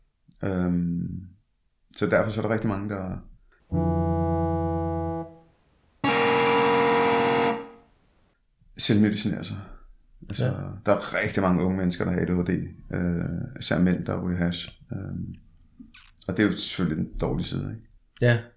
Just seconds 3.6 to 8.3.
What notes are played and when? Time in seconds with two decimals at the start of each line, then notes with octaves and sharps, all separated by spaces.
3.72 F2 D3 E3 F3
6.04 A#3 C#4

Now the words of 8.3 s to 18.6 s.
selvmedicinerer sig. Altså, ja. Der er rigtig mange unge mennesker, der har ADHD. Øh, især mænd, der ryger hash. Øh, og det er jo selvfølgelig den dårlige side. Ikke? Ja,